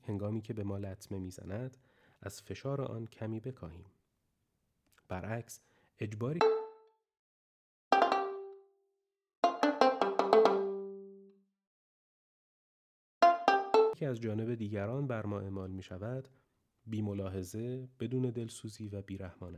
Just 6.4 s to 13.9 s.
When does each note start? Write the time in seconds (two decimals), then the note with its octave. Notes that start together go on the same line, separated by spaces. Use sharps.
6.41 A4
7.92 G4
8.02 F4
8.12 G4
9.44 F4
9.63 D4
9.81 C4
10.01 G3
10.19 G3
10.33 A3
10.45 G3
13.22 F4
13.48 G4
13.74 A4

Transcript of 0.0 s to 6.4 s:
هنگامی که به ما لطمه می‌زند از فشار آن کمی بکاهیم. برعکس اجباری